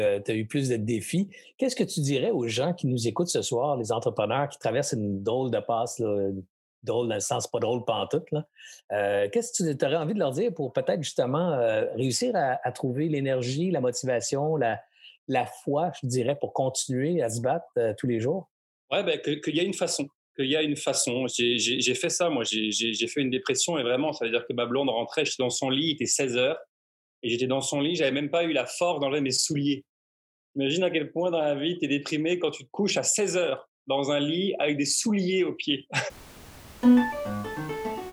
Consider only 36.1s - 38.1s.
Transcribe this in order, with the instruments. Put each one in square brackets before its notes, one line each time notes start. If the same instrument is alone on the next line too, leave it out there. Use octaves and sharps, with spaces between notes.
[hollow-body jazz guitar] B3
A5
D5
G#2
A4
D#3
A4
A3
F#4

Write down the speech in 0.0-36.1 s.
euh, as eu plus de défis. Qu'est-ce que tu dirais aux gens qui nous écoutent ce soir, les entrepreneurs qui traversent une drôle de passe, là, drôle dans le sens pas drôle pantoute, là? Euh, Qu'est-ce que tu aurais envie de leur dire pour peut-être justement réussir à, à trouver l'énergie, la motivation, la, la foi, je dirais, pour continuer à se battre tous les jours? Ouais, ben, qu'il y a une façon. Qu'il y a une façon. J'ai fait ça, moi. J'ai fait une dépression et vraiment, ça veut dire que ma blonde rentrait, j'étais dans son lit, il était 16 heures. Et j'étais dans son lit, j'avais même pas eu la force d'enlever mes souliers. Imagine à quel point dans la vie tu es déprimé quand tu te couches à 16 heures dans un lit avec des souliers aux pieds.